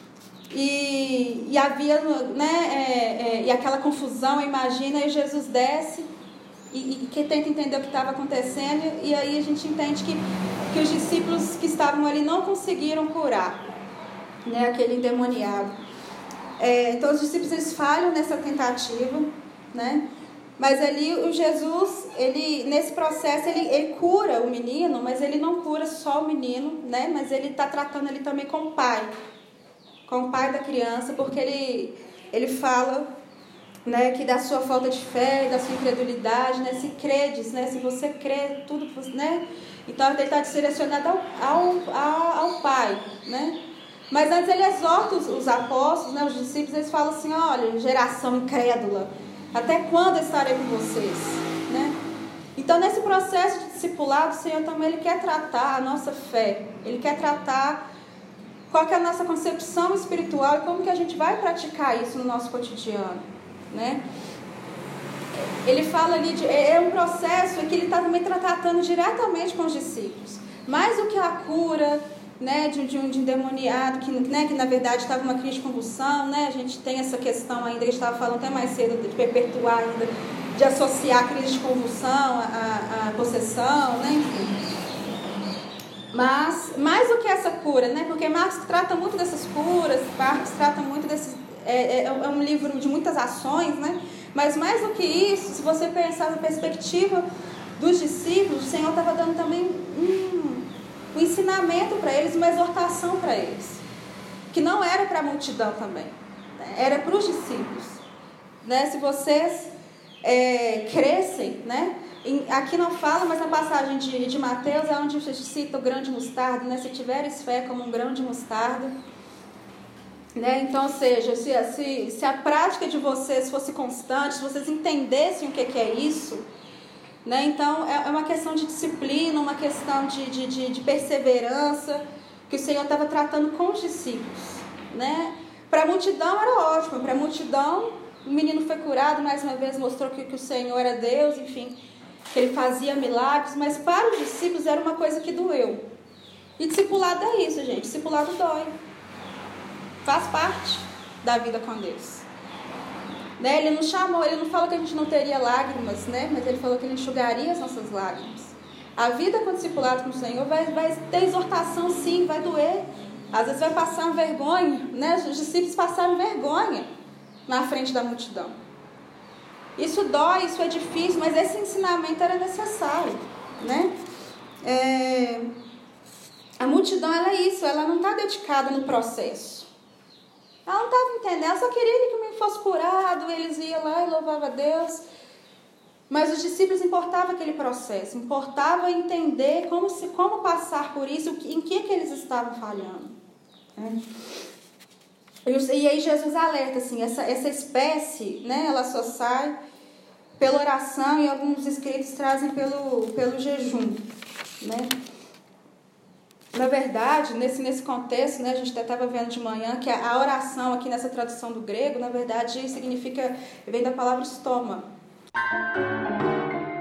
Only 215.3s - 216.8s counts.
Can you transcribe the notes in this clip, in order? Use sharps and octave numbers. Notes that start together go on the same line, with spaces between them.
A#5 C6 G6 A6 B6
A3 F4
D2 A2 C#4 F#4 F#6
G#3 F4 F5 G#5
D3 D#3 A3 D#4 F#4 G4
F4 C7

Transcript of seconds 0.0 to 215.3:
E, e havia, né, é, é, e aquela confusão, imagina, e Jesus desce e, e que tenta entender o que estava acontecendo, e aí a gente entende que, que os discípulos que estavam ali não conseguiram curar né, aquele endemoniado. É, então os discípulos eles falham nessa tentativa, né? Mas ali o Jesus, ele nesse processo ele, ele cura o menino, mas ele não cura só o menino, né? Mas ele está tratando ali também com o pai, com o pai da criança, porque ele ele fala, né, que da sua falta de fé, da sua incredulidade, né? Se credes, né? Se você crê tudo, né? Então ele está direcionado ao, ao, ao, ao pai, né? Mas antes ele exorta os, os apóstolos, né, os discípulos, eles falam assim, olha, geração incrédula, até quando estarei com vocês? Né? Então, nesse processo de discipulado, o Senhor também ele quer tratar a nossa fé. Ele quer tratar qual é a nossa concepção espiritual e como que a gente vai praticar isso no nosso cotidiano. Né? Ele fala ali, de, é um processo que ele está também tratando diretamente com os discípulos. Mais do que a cura, né, de, de um de endemoniado, que, né, que na verdade estava uma crise de convulsão, né, a gente tem essa questão ainda, que estava falando até mais cedo, de perpetuar ainda, de associar a crise de convulsão à, à possessão, né, enfim. Mas, mais do que essa cura, né, porque Marx trata muito dessas curas, Marx trata muito desses, é, é, é um livro de muitas ações, né, mas mais do que isso, se você pensar na perspectiva dos discípulos, o Senhor estava dando também hum, um ensinamento para eles, uma exortação para eles, que não era para a multidão também, né? era para os discípulos. Né? Se vocês é, crescem, né? aqui não fala, mas na passagem de, de Mateus é onde cita o grão de mostarda, né? se tiveres fé como um grão de mostarda. Né? Então, seja, se, se, se a prática de vocês fosse constante, se vocês entendessem o que, que é isso, né? Então, é, é uma questão de disciplina, uma questão de, de, de, de perseverança que o Senhor estava tratando com os discípulos. Né? Para a multidão era ótimo, para a multidão o menino foi curado, mais uma vez mostrou que, que o Senhor era Deus, enfim, que ele fazia milagres, mas para os discípulos era uma coisa que doeu. E discipulado é isso, gente, discipulado dói. Faz parte da vida com Deus. Né? Ele não chamou, ele não falou que a gente não teria lágrimas, né? mas ele falou que ele enxugaria as nossas lágrimas. A vida com discipulado com o Senhor vai, vai ter exortação sim, vai doer. Às vezes vai passar vergonha, né? Os discípulos passaram vergonha na frente da multidão. Isso dói, isso é difícil, mas esse ensinamento era necessário, né? É... A multidão ela é isso, ela não está dedicada no processo. Ela não estava entendendo, ela só queria que o menino fosse curado, eles iam lá e louvavam a Deus. Mas os discípulos importava aquele processo, importava entender como, se, como passar por isso, em que, que eles estavam falhando. Né? E aí Jesus alerta assim, essa, essa espécie, né, ela só sai pela oração e alguns escritos trazem pelo, pelo jejum. Né? Na verdade, nesse, nesse contexto, né, a gente até estava vendo de manhã que a, a, oração aqui nessa tradução do grego, na verdade, significa, vem da palavra estômago,